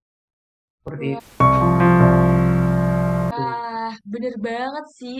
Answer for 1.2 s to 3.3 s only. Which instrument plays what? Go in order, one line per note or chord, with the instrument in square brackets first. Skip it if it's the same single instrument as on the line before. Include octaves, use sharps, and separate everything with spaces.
[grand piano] C2 C#6
F3
F3
C2